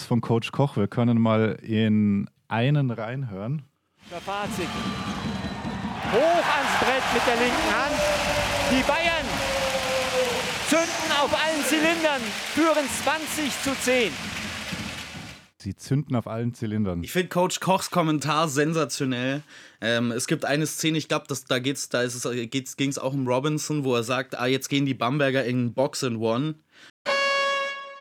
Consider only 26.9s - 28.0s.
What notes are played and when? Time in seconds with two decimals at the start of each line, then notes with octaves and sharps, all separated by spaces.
27.06 C#5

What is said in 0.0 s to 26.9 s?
von Coach Koch, wir können mal in einen reinhören. Fazit. Hoch ans Brett mit der linken Hand. Die Bayern zünden auf allen Zylindern, führen 20 zu 10. Sie zünden auf allen Zylindern. Ich finde Coach Kochs Kommentar sensationell. Ähm, es gibt eine Szene, ich glaube, da geht's, da ging es auch um Robinson, wo er sagt, ah, jetzt gehen die Bamberger in Box and One.